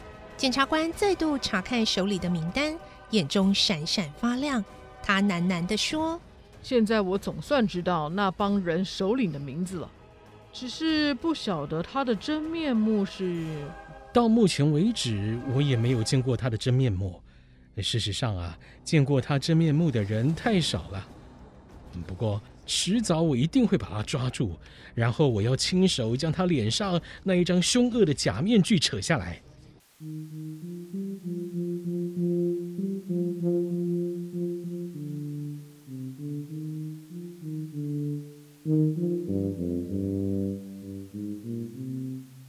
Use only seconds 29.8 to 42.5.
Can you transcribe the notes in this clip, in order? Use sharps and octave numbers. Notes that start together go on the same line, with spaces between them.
D#3
D#3
F3
G3
F3
F3
F3
F3
G3
F3
F3
F3
F3
F3
D3
C3
D3
D#3
F3
D#3
D3
D#3
F3
G2
F2
G2
G2
G#2
A#2
C3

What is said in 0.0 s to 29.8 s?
检察官再度查看手里的名单，眼中闪闪发亮。他喃喃地说：“现在我总算知道那帮人首领的名字了。”只是不晓得他的真面目是。到目前为止，我也没有见过他的真面目。事实上啊，见过他真面目的人太少了。不过迟早我一定会把他抓住，然后我要亲手将他脸上那一张凶恶的假面具扯下来。